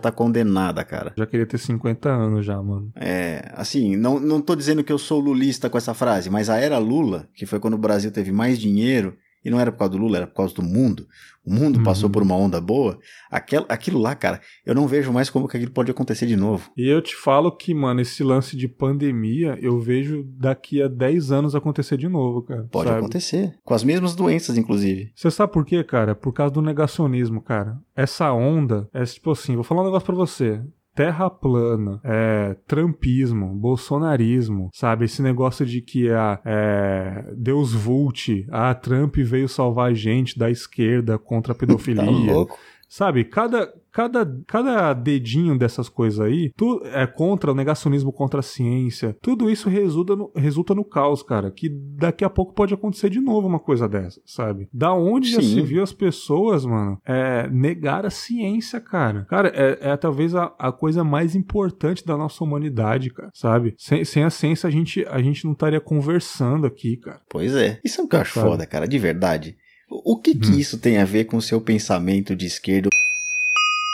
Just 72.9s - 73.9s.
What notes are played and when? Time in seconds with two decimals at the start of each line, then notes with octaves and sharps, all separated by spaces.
72.92 D#7
73.56 D#6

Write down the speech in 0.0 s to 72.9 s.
tá condenada, cara. Já queria ter 50 anos já, mano. É, assim, não, não tô dizendo que eu sou lulista com essa frase, mas a era Lula, que foi quando o Brasil teve mais dinheiro, e não era por causa do Lula, era por causa do mundo. O mundo uhum. passou por uma onda boa. Aquel, aquilo lá, cara, eu não vejo mais como que aquilo pode acontecer de novo. E eu te falo que, mano, esse lance de pandemia, eu vejo daqui a 10 anos acontecer de novo, cara. Pode sabe? acontecer. Com as mesmas doenças, inclusive. Você sabe por quê, cara? Por causa do negacionismo, cara. Essa onda, é tipo assim, vou falar um negócio pra você terra plana, é, trampismo, bolsonarismo, sabe? Esse negócio de que a, é, Deus Vult, a Trump veio salvar a gente da esquerda contra a pedofilia. tá louco. Sabe, cada, cada, cada dedinho dessas coisas aí tu, é contra o negacionismo contra a ciência. Tudo isso resulta no, resulta no caos, cara. Que daqui a pouco pode acontecer de novo uma coisa dessa, sabe? Da onde Sim. já se viu as pessoas, mano, é, negar a ciência, cara. Cara, é, é talvez a, a, coisa mais importante da nossa humanidade, cara, sabe? Sem, sem a ciência a gente, a gente não estaria conversando aqui, cara. Pois é. Isso é um que eu acho foda, cara, de verdade. O que que hum. isso tem a ver com o seu pensamento de esquerda